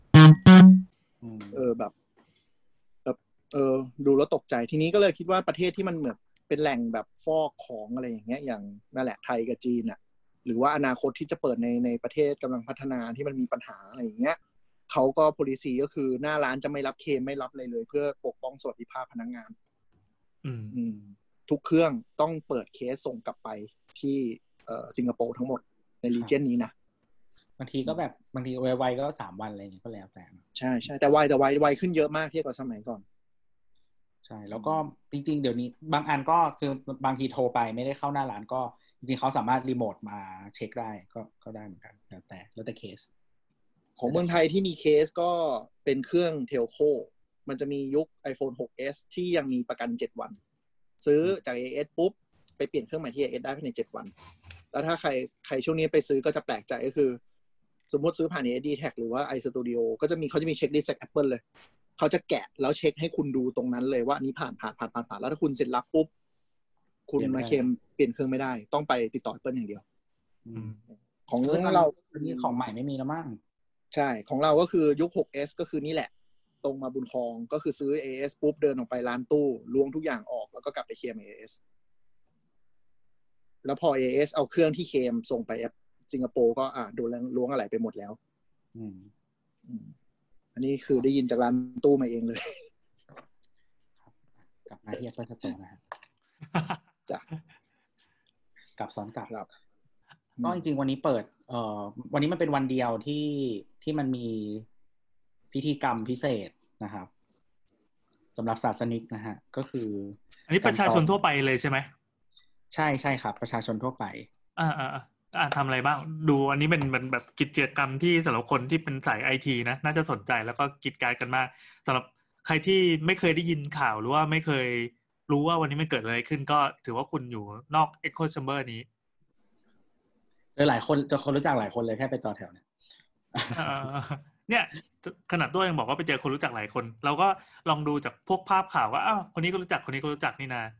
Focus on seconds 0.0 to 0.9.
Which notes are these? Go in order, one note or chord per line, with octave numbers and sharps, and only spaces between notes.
D#3
F#3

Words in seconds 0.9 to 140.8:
อืมเออแบบแบบเออ ดูแล้วตกใจทีนี้ก็เลยคิดว่าประเทศที่มันเหมือนเป็นแหล่งแบบฟอกของอะไรอย่างเงี้ย อย่างนั่นแหละไทยกับจีนอะหรือว่าอนาคตที่จะเปิดในในประเทศกำลังพัฒนาที่มันมีปัญหาอะไรอย่างเงี้ย เขาก็ policy ก็คือหน้าร้านจะไม่รับเคลมไม่รับอะไรเลย เพื่อปกป้องสวัสดิภาพพนักงาน อืมอืมทุกเครื่องต้องเปิดเคสส่งกลับไปที่เอ่อสิงคโปร์ทั้งหมด ใน region นี้นะ บางทีก็แบบบางทีไวๆก็สามวันอะไรอย่างเงี้ยก็แล้วแต่เนอะใช่ใช่แต่ไวแต่ไวไวขึ้นเยอะมากเทียบกับสมัยก่อนใช่ แล้วก็จริง ๆ เดี๋ยวนี้ บางอันก็คือบางทีโทรไปไม่ได้เข้าหน้าร้านก็จริงๆเขาสามารถรีโมทมาเช็คได้ก็ก็ได้เหมือนกันแล้วแต่แล้วแต่เคสของเมืองไทยที่มีเคสก็เป็นเครื่องเทลโค มันจะมียุค iPhone 6s ที่ยังมีประกัน 7 วัน ซื้อจาก AS ปุ๊บ ไปเปลี่ยนเครื่องใหม่ที่ AS ได้ภายใน 7 วัน แล้วถ้าใครใครช่วงนี้ไปซื้อก็จะแปลกใจก็คือ สมมติซื้อผ่าน AS d t a g หรือว่า iStudio ก็จะมีเขาจะมีเช็คลิสต์จาก Apple เลย เขาจะแกะแล้วเช็คให้คุณดูตรงนั้นเลยว่าอันนี้ผ่านผ่านผ่านผ่านผ่านแล้วถ้าคุณเซ็นรับปุ๊บ คุณเปลี่ยนไม่มาได้เคลมเปลี่ยนเครื่องไม่ได้ ต้องไปติดต่อ Apple อย่างเดียว อืมของซึ่งเราอันนี้ของใหม่ไม่มีแล้วมั้ง ใช่ของเราก็คือยุค 6s ก็คือนี่แหละ ตรงมาบุญคลองก็คือซื้อ AS ปุ๊บเดินออกไปร้านตู้ล้วงทุกอย่างออกแล้วก็กลับไปเคลม AS แล้วพอ AS เอาเครื่องที่เคลมส่งไปแอป สิงคโปร์ก็อะโดนล้วงอะไรไปหมดแล้วอืมอืมอันนี้คือได้ยินจากร้านตู้มาเองเลย กลับมาที่ Apple Store นะฮะ จ้ะกลับซ้อนกลับครับก็จริงๆวันนี้เปิด เอ่อวันนี้มันเป็นวันเดียวที่ที่มันมีพิธีกรรมพิเศษนะครับสำหรับศาสนิกนะฮะ ก็คืออันนี้ประชาชนทั่วไปเลยใช่ไหมใช่ใช่ครับ ประชาชนทั่วไปอ่าอ่าอ่าอ่าทำอะไรบ้างดูอันนี้เป็นเป็นแบบกิจกรรมที่สำหรับคนที่เป็นสายไอทีนะ น่าจะสนใจแล้วก็กิจการกันมากสำหรับใครที่ไม่เคยได้ยินข่าวหรือว่าไม่เคยรู้ว่าวันนี้มันเกิดอะไรขึ้นก็ถือว่าคุณอยู่ นอก Echo Chamber นี้ เจอหลายคนเจอคนรู้จักหลายคนเลยแค่ไปจอแถวเนี่ยเอ่อเนี่ยขนาดตัวยังบอกว่าไปเจอคนรู้จักหลายคน เราก็ลองดูจากพวกภาพข่าวว่าอ้าวคนนี้ก็รู้จักคนนี้ก็รู้จักนี่นา